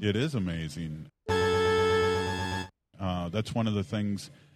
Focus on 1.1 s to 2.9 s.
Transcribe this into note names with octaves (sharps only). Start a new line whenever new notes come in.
F#2 A4 A5 G#6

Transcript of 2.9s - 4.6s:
Uh, that's one of the things,